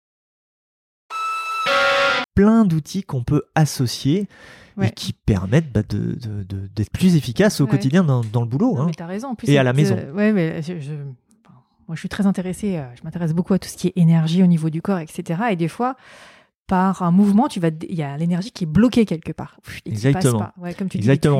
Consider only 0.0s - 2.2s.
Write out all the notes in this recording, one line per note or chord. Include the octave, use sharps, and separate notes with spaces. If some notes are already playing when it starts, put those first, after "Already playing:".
E6
B3 C4 C#5 F6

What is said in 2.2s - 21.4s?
plein d'outils qu'on peut associer Ouais. et qui permettent bah, de, de- de- d'être plus efficace au Ouais. quotidien dans, dans le boulot. Non, hein. mais t'as raison. En plus, Et à la maison. ouais, mais je, moi, je suis très intéressée. euh, je m'intéresse beaucoup à tout ce qui est énergie au niveau du corps, etc. Et des fois, par un mouvement, tu vas, il y a l'énergie qui est bloquée quelque part. Et qui passe Exactement. pas. Ouais, comme tu dis, Exactement.